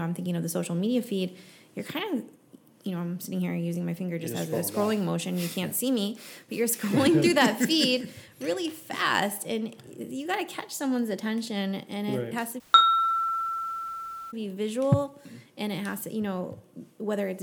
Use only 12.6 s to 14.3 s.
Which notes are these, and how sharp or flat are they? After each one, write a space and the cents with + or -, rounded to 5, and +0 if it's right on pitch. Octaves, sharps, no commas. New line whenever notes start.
E6 +30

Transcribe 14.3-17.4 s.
be visual, and it has to, you know, whether it's